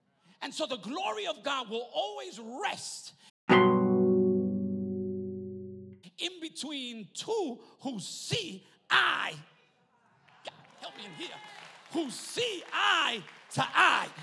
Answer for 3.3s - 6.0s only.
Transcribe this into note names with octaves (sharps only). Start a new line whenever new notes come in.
G2 B2 F#3 G#4 B4 C6